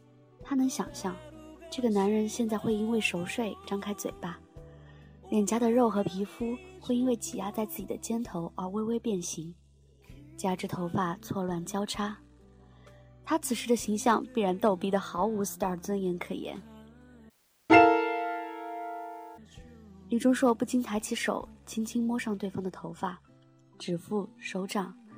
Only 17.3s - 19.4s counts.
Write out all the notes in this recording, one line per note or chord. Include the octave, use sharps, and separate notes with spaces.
E4 A4 A#4 F5 C7 E7